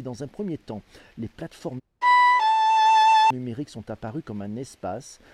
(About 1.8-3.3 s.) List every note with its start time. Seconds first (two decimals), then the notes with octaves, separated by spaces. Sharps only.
2.03 B5
2.42 A5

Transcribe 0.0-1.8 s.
dans un premier temps, les plateformes